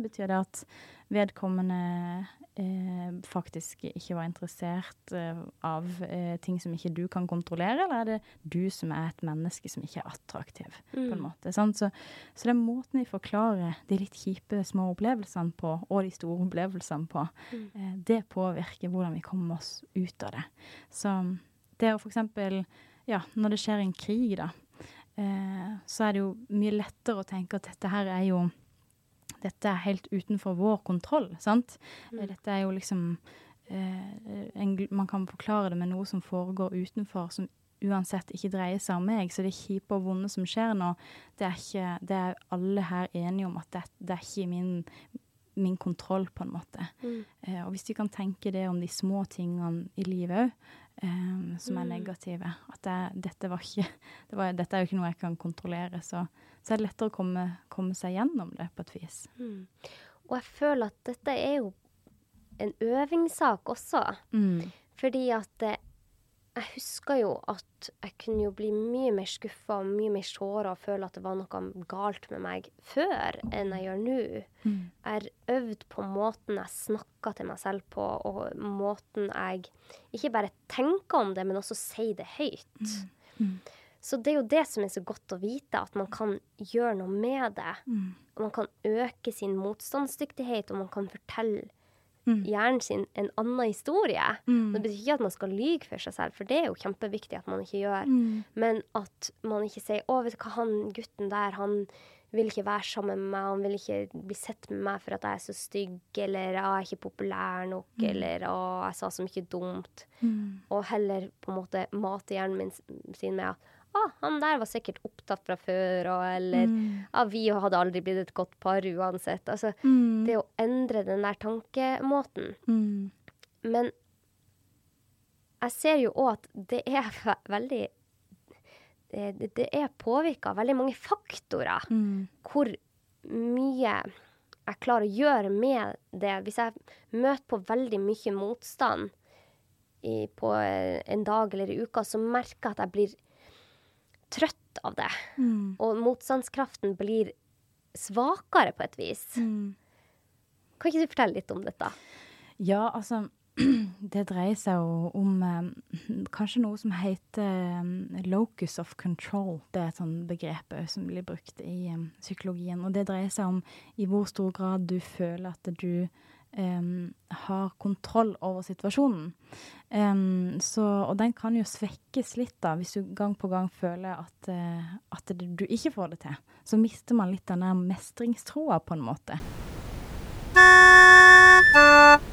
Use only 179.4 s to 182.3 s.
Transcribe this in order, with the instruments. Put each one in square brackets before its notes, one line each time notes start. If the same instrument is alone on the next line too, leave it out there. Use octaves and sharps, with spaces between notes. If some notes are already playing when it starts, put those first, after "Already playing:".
[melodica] F#4 [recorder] A6
[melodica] D4 A5